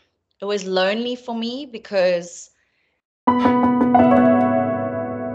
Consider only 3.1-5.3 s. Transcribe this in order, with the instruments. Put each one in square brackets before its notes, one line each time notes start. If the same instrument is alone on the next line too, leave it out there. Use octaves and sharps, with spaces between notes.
[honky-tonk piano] B3 B5
B3
B3
B3
F#5
B3 E5
C#5
B3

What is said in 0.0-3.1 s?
it was lonely for me because